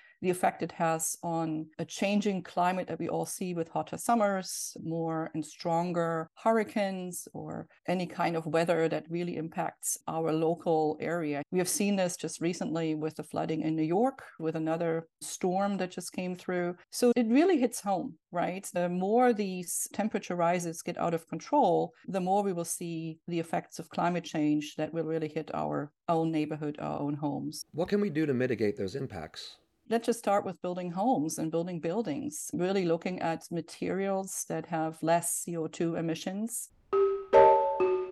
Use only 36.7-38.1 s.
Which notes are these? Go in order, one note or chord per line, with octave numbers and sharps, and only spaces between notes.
G4
G4 A#4 C#5 D#5 A5
F#4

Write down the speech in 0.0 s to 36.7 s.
the effect it has on a changing climate that we all see with hotter summers, more and stronger hurricanes, or any kind of weather that really impacts our local area. We have seen this just recently with the flooding in New York, with another storm that just came through. So it really hits home, right? The more these temperature rises get out of control, the more we will see the effects of climate change that will really hit our own neighborhood, our own homes. What can we do to mitigate those impacts? Let's just start with building homes and building buildings, really looking at materials that have less CO2 emissions.